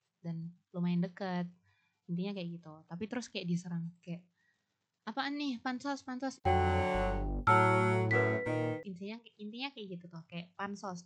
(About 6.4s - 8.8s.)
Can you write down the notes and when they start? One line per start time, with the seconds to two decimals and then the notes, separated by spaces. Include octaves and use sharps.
6.45 F2 D3 F#3 G5
6.94 G1
7.47 A2 F#3 A5 E6 F6
8.11 F#2 B4 B6
8.46 A#2 D#3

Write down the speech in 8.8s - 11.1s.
Intinya intinya kayak gitu tuh kayak pansos.